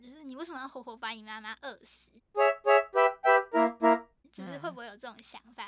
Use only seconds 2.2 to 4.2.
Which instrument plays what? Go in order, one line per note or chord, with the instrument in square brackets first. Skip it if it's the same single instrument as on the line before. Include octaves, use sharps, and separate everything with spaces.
[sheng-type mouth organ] G#4 C#5 E5
G#4 C#5 E5
G4 B4 E5 G5
G4 B4 E5 G5
A#3 E4 A#4
A#3 E4 A#4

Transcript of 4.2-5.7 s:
就是会不会有这种想法？